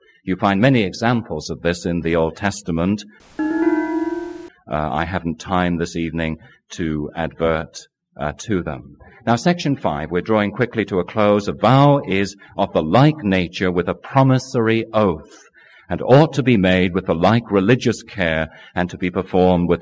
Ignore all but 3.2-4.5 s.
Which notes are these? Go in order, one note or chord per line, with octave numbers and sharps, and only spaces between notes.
D#4
E4
F4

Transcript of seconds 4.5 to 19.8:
Uh, I haven't time this evening to advert uh, to them. Now, section five, we're drawing quickly to a close. A vow is of the like nature with a promissory oath and ought to be made with the like religious care and to be performed with